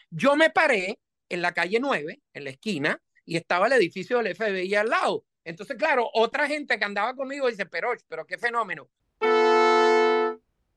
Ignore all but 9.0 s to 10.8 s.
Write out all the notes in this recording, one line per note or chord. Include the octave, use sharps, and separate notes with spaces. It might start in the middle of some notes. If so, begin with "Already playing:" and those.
B3 F4 A4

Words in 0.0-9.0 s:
Yo me paré en la calle 9, en la esquina, y estaba el edificio del FBI al lado. Entonces, claro, otra gente que andaba conmigo dice, pero, pero qué fenómeno.